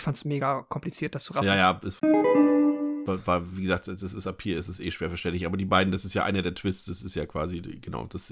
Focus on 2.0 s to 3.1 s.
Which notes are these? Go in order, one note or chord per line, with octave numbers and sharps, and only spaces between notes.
D#4
G#4
B4
D4